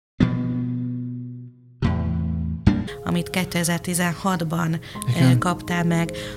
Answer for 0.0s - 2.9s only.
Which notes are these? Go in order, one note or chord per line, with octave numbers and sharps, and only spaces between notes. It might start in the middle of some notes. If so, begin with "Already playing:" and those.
B2 F3 B3
E2 A2 C3
F#2 G3 A#3 D4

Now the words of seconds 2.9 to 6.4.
amit 2016-ban ö, Igen. kaptál meg.